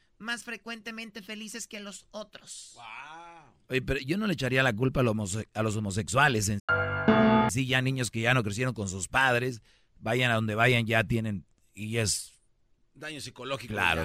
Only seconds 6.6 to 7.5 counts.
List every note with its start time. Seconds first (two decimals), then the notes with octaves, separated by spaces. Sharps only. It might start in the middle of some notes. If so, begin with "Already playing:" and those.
6.69 G1 F6
7.08 C2 B2 A3